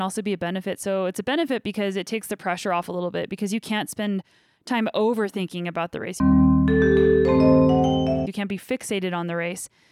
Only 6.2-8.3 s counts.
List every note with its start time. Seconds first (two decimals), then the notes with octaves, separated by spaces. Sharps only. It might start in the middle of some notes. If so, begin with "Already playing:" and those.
Already playing: D#2 D#3 G3 C4
6.68 A4
6.82 G4
6.97 A4
7.25 G2 D#3 A3 C4 C5
7.40 D#5
7.69 F#5
7.84 G5
8.07 E5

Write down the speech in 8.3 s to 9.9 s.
You can't be fixated on the race.